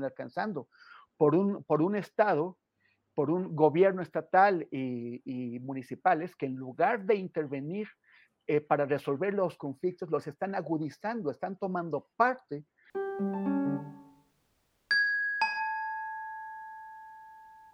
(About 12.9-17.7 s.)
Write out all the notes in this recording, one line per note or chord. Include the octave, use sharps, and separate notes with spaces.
G4
G3
A5
C#4
D3
G#6
A5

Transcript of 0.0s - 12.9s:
alcanzando, por un, Estado, por un gobierno estatal y, municipales que en lugar de intervenir eh, para resolver los conflictos, los están agudizando, están tomando parte